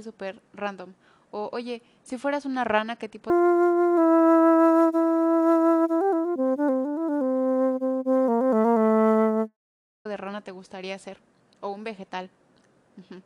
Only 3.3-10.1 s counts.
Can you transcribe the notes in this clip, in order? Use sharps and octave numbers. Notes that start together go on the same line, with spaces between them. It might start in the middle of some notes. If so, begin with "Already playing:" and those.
Already playing: F4
E4
E4
E4
G4
E4
F4
C4
D4
C4
D4
E4
D4
C4
C4
C4
A#3
C4
A3
A#3
A3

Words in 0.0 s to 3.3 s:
súper random. O, oye, si fueras una rana, ¿qué tipo